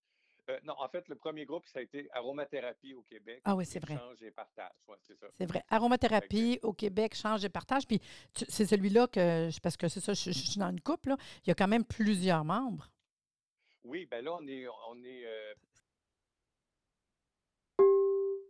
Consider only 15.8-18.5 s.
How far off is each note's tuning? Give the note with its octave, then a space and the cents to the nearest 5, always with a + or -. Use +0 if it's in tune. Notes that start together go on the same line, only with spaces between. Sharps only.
G4 +0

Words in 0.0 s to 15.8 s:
Euh, non, en fait, le premier groupe, ça a été Aromathérapie au Québec. Ah oui, c'est vrai. Change et partage. c'est ça. C'est vrai. Aromathérapie au Québec, change et partage. Puis c'est celui-là que, parce que c'est ça, je, suis dans une couple, là, il y a quand même plusieurs membres. Oui, bien là, on est, on est euh,